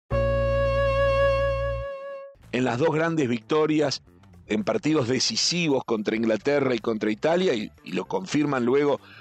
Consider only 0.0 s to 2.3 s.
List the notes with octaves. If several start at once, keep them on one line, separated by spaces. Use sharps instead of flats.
A#1 C#5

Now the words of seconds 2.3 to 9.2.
en las dos grandes victorias en partidos decisivos contra Inglaterra y contra Italia y, y, lo confirman luego